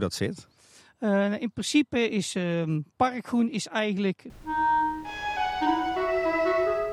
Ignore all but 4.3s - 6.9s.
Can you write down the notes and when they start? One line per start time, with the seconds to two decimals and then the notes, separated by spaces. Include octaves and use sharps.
4.46 D#4
5.07 G#5
5.36 F#5
5.61 D#4
5.66 E4 F#5
5.96 F#4 E5
6.25 E4
6.46 F#4
6.66 G#4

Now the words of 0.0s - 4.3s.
dat zit? Uh, in principe is uh, parkgroen is eigenlijk